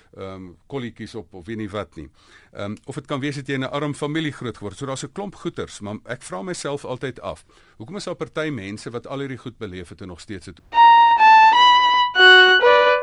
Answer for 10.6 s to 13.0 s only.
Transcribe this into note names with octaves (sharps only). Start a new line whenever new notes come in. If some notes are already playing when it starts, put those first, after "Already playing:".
A#5
A5
B5
F#4 F#6
B4 D5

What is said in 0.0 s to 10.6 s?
ehm um, kolletjies op of weet nie wat nie. Ehm um, of dit kan wees dat jy in 'n arm familie groot geword. So daar's 'n klomp goeters, maar ek vra myself altyd af, hoekom is daar party mense wat al hierdie goed beleef het en nog steeds dit